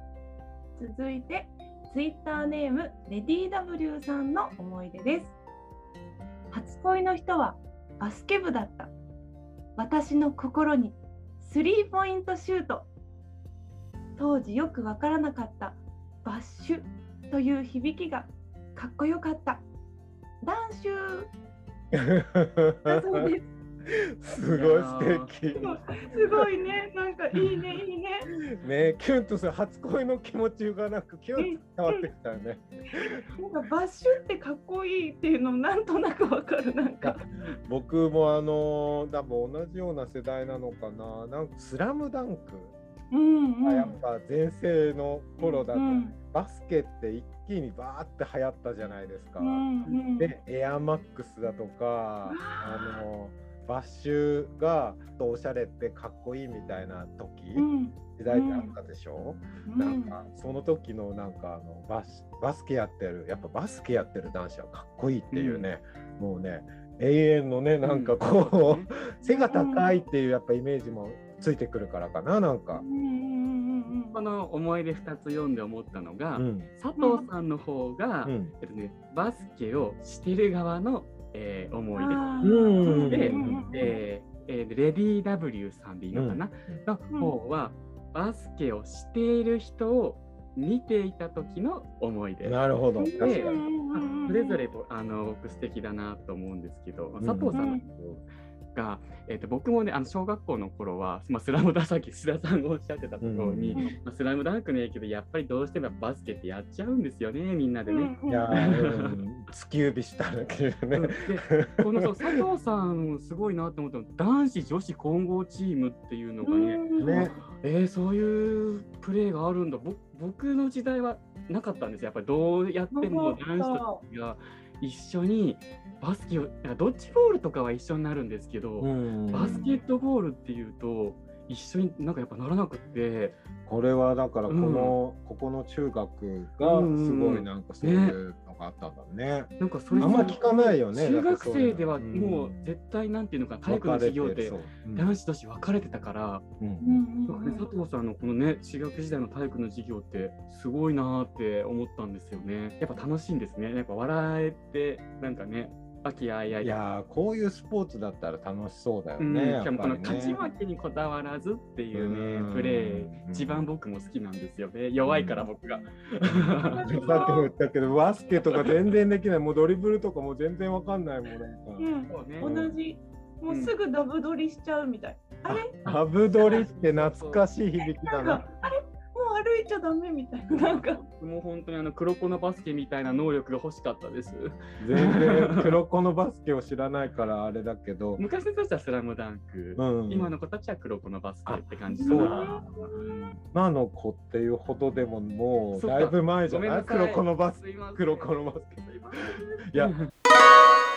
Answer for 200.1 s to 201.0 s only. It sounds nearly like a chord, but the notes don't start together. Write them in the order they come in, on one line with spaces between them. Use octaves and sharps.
B4 D#5 F#5 C#5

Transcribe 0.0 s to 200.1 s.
続いて、ツイッターネームレディ W さんの思い出です。初恋の人はバスケ部だった。私の心にスリーポイントシュート。当時よくわからなかったバッシュという響きがかっこよかった。ダンシュー だそうです。すごい素敵。すごいね、なんかいいね、いいね。ねキュンとする初恋の気持ちがなんかキュンと伝わってきたよね。なんかバッシュってかっこいいっていうのなんとなくわかる、なんか。僕もあの多分同じような世代なのかな。なんかスラムダンクうんうん。がやっぱ全盛の頃だと、うんバスケって一気にバーって流行ったじゃないですか。うんうんでエアマックスだとかあのバッシュがおしゃれってかっこいいみたいな時、うん。時代ってあったでしょ、うん。なんかその時のなんかあのバスバスケやってるやっぱバスケやってる男子はかっこいいっていうね、もうね永遠のねなんかこう、背が高いっていうやっぱイメージもついてくるからかななんか。う。ん。うんうん この思い出2つ読んで思ったのが、うん。佐藤さんの方が、うん。えっとね、バスケをしてる側の、えー思い出。で えーえーレディ W さんでいいのかな、の方は、バスケをしている人を見ていた時の思い出。なるほど。それぞれぼあの僕素敵だなと思うんですけど、佐藤さんの方が、えっと僕もねあの小学校の頃は、まあ、スラムダンクさっき須田さんがおっしゃってたところに、うんまあ、スラムダンクの影響でやっぱりどうしてもバスケってやっちゃうんですよねみんなでね。いやー、うん突き指したんだけどね。でこのそう佐藤さんすごいなと思ったの男子女子混合チームっていうのがね、ね。えーそういうプレーがあるんだ。ぼ僕の時代はなかったんですよ。やっぱりどうやっても男子と女子が一緒にバスケをなんかドッジボールとかは一緒になるんですけど、うん。バスケットボールっていうと一緒になんかやっぱならなくって。これはだからこの、ここの中学がすごいなんかそういうのがあったんだね。なんかそれあんま聞かないよね。中学生ではもう絶対なんていうのか体育の授業で男子女子分かれてたから、うん。かね佐藤さんのこのね中学時代の体育の授業ってすごいなーって思ったんですよね。やっぱ楽しいんですね。やっぱ笑えてなんかね和気あいあいいやーこういうスポーツだったら楽しそうだようん、ね。しかもこのやっぱりね勝ち負けにこだわらずっていううんねプレー一番僕も好きなんですよね弱いから僕が。さっきも言ったけどバスケとか全然できないもうドリブルとかも全然わかんないもんなんか。うんそうね同じ。もうすぐダブ取りしちゃうみたい。あれ？ハブドリって懐かしい響きだな。なんか、あれ？もう歩いちゃダメみたいな。なんか。僕も本当にあの黒子のバスケみたいな能力が欲しかったです。全然黒子のバスケを知らないからあれだけど。昔の人たちはスラムダンク、うん、今の子たちは黒子のバスケって感じそう。かだな。今の子っていうほどでももうだいぶ前じゃない？黒子のバスすいません。黒子のバスケすいや